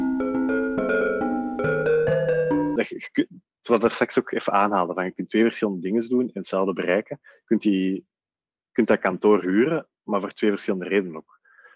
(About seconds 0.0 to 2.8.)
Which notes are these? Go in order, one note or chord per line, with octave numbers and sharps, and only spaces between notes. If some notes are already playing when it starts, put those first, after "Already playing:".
Already playing: G3 C4
G#4
C4
A4
G3 G#4
A4
G#4
B3
G#4
D#3 A4
A#4
D#3 C5
B4
D4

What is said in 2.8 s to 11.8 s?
Dat je, je, wat er straks ook even aanhaalde, van je kunt twee verschillende dingen doen en hetzelfde bereiken. Je kunt, die, je kunt dat kantoor huren, maar voor twee verschillende redenen ook.